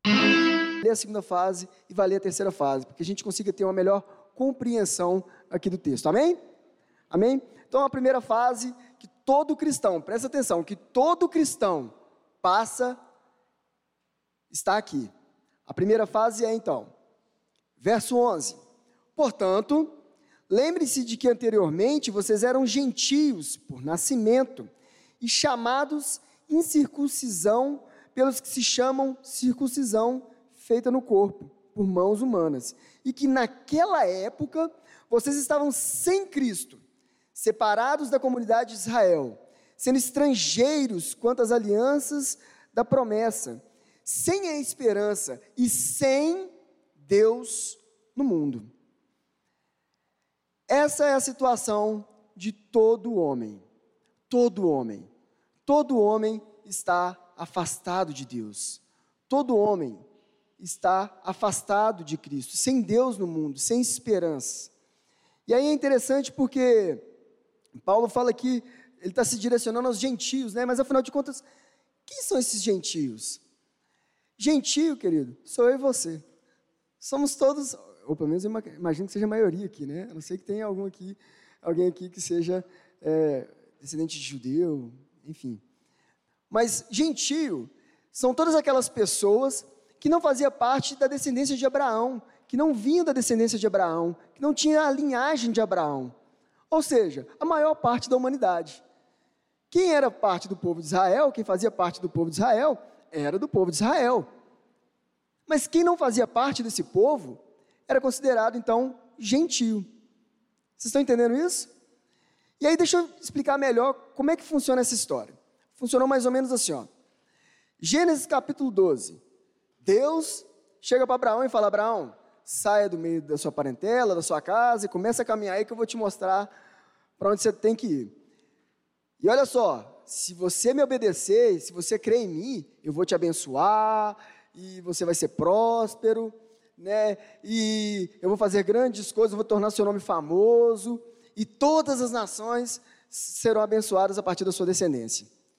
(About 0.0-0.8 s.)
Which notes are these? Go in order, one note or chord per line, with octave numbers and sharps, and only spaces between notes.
G#3
C4
E4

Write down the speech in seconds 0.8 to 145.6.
ler a segunda fase e vai ler a terceira fase, para que a gente consiga ter uma melhor compreensão aqui do texto. Amém? Amém? Então, a primeira fase que todo cristão, presta atenção, que todo cristão passa, está aqui. A primeira fase é então, verso 11: Portanto, lembre-se de que anteriormente vocês eram gentios por nascimento e chamados incircuncisão pelos que se chamam circuncisão feita no corpo, por mãos humanas, e que naquela época vocês estavam sem Cristo, separados da comunidade de Israel, sendo estrangeiros quanto às alianças da promessa sem a esperança e sem Deus no mundo. Essa é a situação de todo homem. Todo homem. Todo homem está afastado de Deus. Todo homem está afastado de Cristo, sem Deus no mundo, sem esperança. E aí é interessante porque Paulo fala que ele está se direcionando aos gentios, né? mas afinal de contas, quem são esses gentios? Gentio, querido, sou eu e você. Somos todos, ou pelo menos eu imagino que seja a maioria aqui, né? Não sei que tenha algum aqui, alguém aqui que seja é, descendente de judeu, enfim. Mas gentio são todas aquelas pessoas que não faziam parte da descendência de Abraão, que não vinham da descendência de Abraão, que não tinham a linhagem de Abraão. Ou seja, a maior parte da humanidade. Quem era parte do povo de Israel, quem fazia parte do povo de Israel, era do povo de Israel. Mas quem não fazia parte desse povo era considerado então gentio. Vocês estão entendendo isso? E aí deixa eu explicar melhor como é que funciona essa história. Funcionou mais ou menos assim, ó. Gênesis capítulo 12. Deus chega para Abraão e fala: Abraão, saia do meio da sua parentela, da sua casa e comece a caminhar aí que eu vou te mostrar para onde você tem que ir. E olha só, se você me obedecer, se você crer em mim, eu vou te abençoar e você vai ser próspero, né? E eu vou fazer grandes coisas, vou tornar seu nome famoso e todas as nações serão abençoadas a partir da sua descendência.